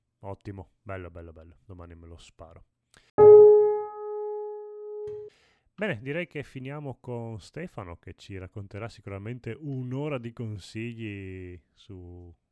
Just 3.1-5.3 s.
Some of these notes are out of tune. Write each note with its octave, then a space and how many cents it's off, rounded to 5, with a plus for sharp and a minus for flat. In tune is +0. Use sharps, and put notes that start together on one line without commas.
G#4 +20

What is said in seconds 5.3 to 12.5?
Bene, direi che finiamo con Stefano che ci racconterà sicuramente un'ora di consigli su,